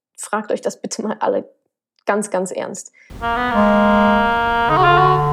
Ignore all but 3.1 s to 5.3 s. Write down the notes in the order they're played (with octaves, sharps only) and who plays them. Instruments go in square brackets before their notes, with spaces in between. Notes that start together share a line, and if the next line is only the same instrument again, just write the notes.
[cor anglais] A#3
B3
[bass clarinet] G#3 [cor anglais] A#3
[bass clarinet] D3 [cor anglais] D#4
[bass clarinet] C#3 [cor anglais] F#4
[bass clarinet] D3 [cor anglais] F4
[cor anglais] F#4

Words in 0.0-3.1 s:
Fragt euch das bitte mal alle ganz, ganz ernst.